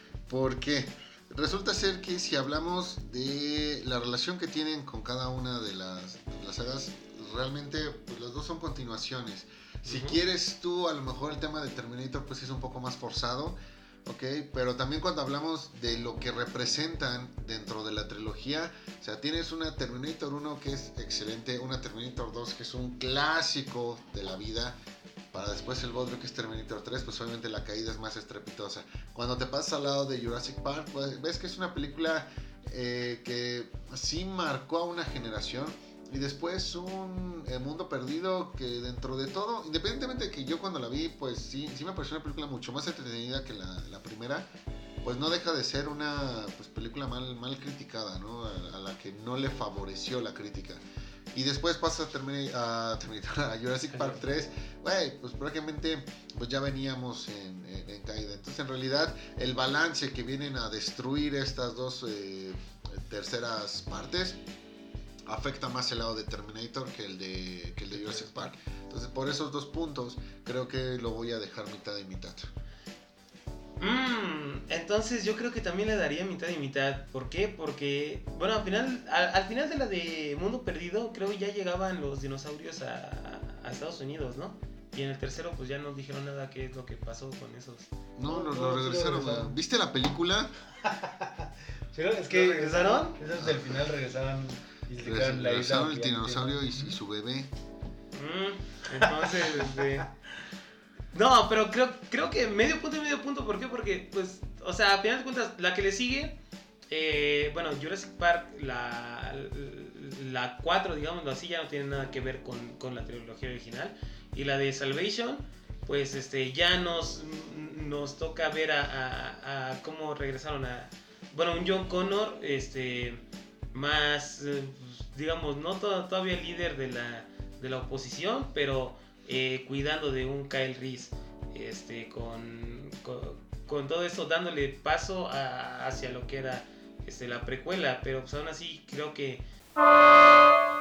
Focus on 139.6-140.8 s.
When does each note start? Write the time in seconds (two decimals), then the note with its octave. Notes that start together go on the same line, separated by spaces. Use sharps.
139.79 D4 C#5 E5 C6 D6 D#6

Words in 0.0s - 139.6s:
porque resulta ser que si hablamos de la relación que tienen con cada una de las, de las sagas, realmente pues, las dos son continuaciones. Si Ujú. quieres tú, a lo mejor el tema de Terminator pues es un poco más forzado, ¿ok? Pero también cuando hablamos de lo que representan dentro de la trilogía, o sea, tienes una Terminator 1 que es excelente, una Terminator 2 que es un clásico de la vida, para después el bodrio que es Terminator 3, pues obviamente la caída es más estrepitosa. Cuando te pasas al lado de Jurassic Park, pues, ves que es una película eh, que sí marcó a una generación. Y después un eh, mundo perdido que dentro de todo, independientemente de que yo cuando la vi, pues sí, sí me pareció una película mucho más entretenida que la, la primera, pues no deja de ser una pues, película mal, mal criticada, ¿no? A, a la que no le favoreció la crítica. Y después pasa a, Termina- a, Terminator, a Jurassic Park 3, güey, pues prácticamente pues ya veníamos en, en- en caída. Entonces en realidad el balance que vienen a destruir estas dos eh, terceras partes afecta más el lado de Terminator que el de, que el de Jurassic Park. Entonces por esos dos puntos creo que lo voy a dejar mitad y mitad. Mmm, entonces yo creo que también le daría mitad y mitad. ¿Por qué? Porque, bueno, al final, al, al final de la de Mundo Perdido, creo que ya llegaban los dinosaurios a, a Estados Unidos, ¿no? Y en el tercero, pues ya no dijeron nada qué es lo que pasó con esos. No, No, lo, no, regresaron. ¿Viste la película? Sí, ¿no? es que ¿Lo regresaron? Esos del final regresaron y se la isla. El dinosaurio y, su bebé. Mm, entonces, este... No, pero creo, creo que medio punto y medio punto. ¿Por qué? Porque, pues, o sea, a final de cuentas, la que le sigue, eh, bueno, Jurassic Park, la, la 4, digámoslo así, ya no tiene nada que ver con, con la trilogía original. Y la de Salvation, pues, este, ya nos, nos toca ver a, a- a cómo regresaron a, bueno, un John Connor, este, más, eh, digamos, no to- todavía líder de la, de la oposición, pero eh, cuidando de un Kyle Reese, este, con, con, todo eso dándole paso hacia lo que era este, la precuela, pero pues aún así creo que